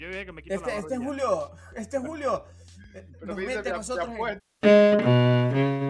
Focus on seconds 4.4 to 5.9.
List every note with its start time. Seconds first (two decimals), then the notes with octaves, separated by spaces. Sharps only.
4.63 G#3
5.02 B2
5.54 C#3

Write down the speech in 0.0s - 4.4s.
Yo dije que me quito este, la Este Julio, este Julio nos mete a nosotros